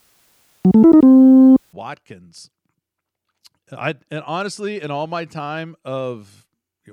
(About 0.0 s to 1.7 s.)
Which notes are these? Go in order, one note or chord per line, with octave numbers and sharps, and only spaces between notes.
F#3
A3
E4
D#4
C4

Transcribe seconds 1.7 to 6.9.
Watkins. I and honestly, in all my time of you